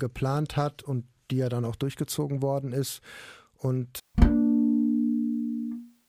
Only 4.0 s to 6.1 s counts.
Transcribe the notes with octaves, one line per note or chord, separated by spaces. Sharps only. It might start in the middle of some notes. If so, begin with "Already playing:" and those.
A#3 D4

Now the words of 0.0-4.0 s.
geplant hat und die ja dann auch durchgezogen worden ist. Und